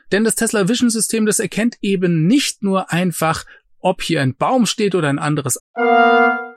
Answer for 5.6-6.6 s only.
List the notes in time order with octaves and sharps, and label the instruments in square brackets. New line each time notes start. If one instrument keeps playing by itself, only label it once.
[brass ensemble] A#3 B3 F5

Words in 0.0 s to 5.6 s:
denn das Tesla Vision System, das erkennt eben nicht nur einfach, ob hier ein Baum steht oder ein anderes